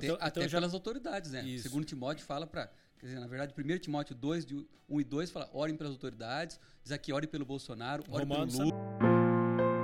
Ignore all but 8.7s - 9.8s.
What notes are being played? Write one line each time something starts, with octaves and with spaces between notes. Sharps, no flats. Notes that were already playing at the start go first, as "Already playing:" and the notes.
Already playing: A2 G3
A#2 F3
C5